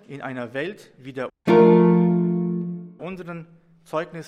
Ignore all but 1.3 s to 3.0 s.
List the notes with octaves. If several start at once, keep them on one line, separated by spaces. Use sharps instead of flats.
F3 A3 D4 F4 A#4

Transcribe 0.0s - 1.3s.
in einer Welt wie der